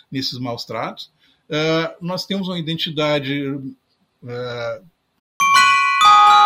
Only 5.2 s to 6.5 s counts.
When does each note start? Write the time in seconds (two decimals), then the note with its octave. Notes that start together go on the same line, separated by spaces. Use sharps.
5.40 C#6 D7
5.54 C6 C#6 F#6 B6 D#7 F#7
6.01 G#5 D#6
6.27 G#5 F6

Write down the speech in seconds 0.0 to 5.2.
nesses maus tratos. Uh, nós temos uma identidade uh,